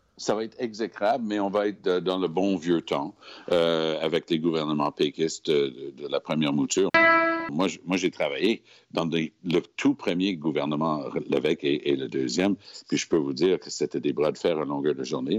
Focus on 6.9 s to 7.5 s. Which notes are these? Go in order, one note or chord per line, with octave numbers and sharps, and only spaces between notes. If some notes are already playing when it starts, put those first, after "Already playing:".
E4